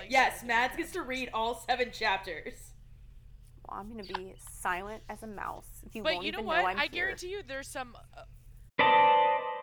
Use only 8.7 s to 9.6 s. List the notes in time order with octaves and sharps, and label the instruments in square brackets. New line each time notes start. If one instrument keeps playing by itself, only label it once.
[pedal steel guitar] B4 C5 D5 D#5 A5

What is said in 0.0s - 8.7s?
like. Yes, Mads gets to read all seven chapters. Well, I'm gonna be silent as a mouse. You But won't you know even what? I'm I here. guarantee you, there's some. Uh,